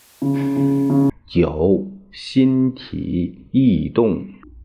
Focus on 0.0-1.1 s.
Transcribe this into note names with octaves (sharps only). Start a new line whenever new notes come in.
C#3
C#3
C#3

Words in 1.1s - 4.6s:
九心体异动，